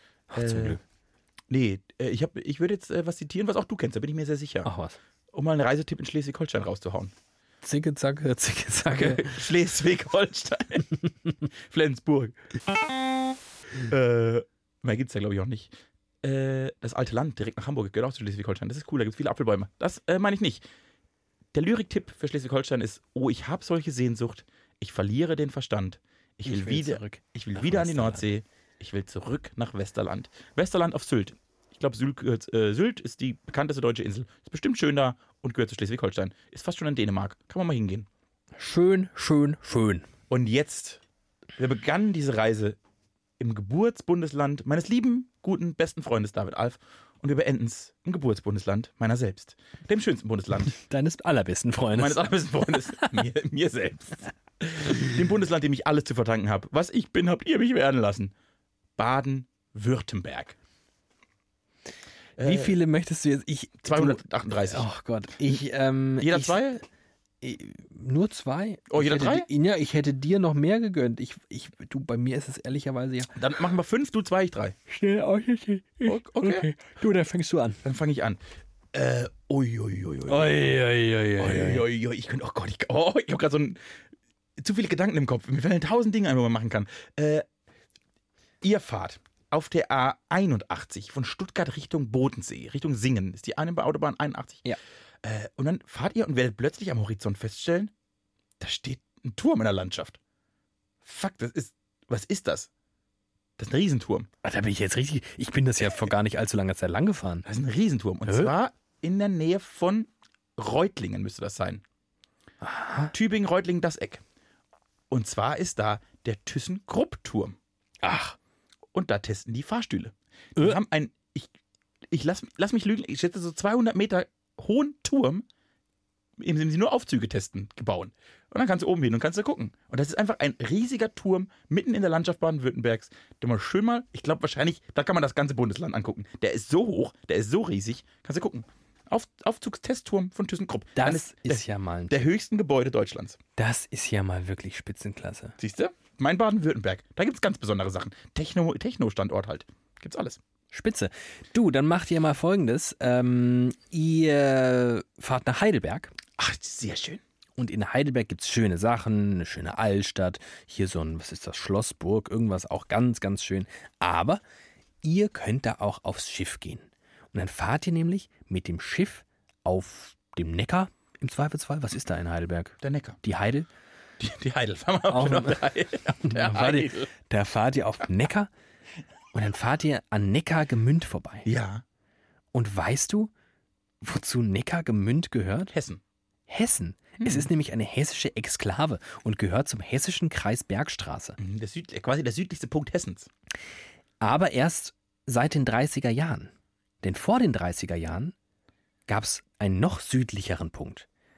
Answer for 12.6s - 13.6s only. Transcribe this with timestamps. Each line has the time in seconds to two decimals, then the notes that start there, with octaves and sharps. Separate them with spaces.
12.68 G3
12.75 A4
12.82 D#4
12.89 C4